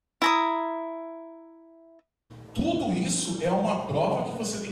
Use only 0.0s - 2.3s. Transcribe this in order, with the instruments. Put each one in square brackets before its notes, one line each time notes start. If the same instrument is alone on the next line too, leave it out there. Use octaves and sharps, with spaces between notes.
[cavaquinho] E4 A#5 D#6